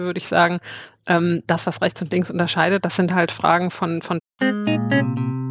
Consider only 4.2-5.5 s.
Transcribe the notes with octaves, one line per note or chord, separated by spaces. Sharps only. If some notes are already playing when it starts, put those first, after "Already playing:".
G#3 C4
A#2 D#4
C3 C#4
C3